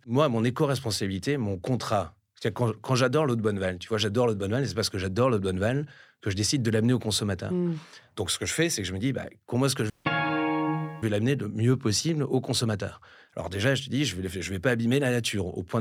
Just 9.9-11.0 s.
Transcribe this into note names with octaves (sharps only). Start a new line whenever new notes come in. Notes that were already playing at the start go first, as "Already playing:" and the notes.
D#3 C#5 F5 G#5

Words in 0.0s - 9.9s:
Moi, mon éco-responsabilité, mon contrat quand, quand j'adore l'eau de Bonneval, tu vois, j'adore l'eau de Bonneval, et c'est parce que j'adore l'eau de Bonneval que je décide de l'amener au consommateur. Mm. Donc, ce que je fais, c'est que je me dis, bah, comment est-ce que je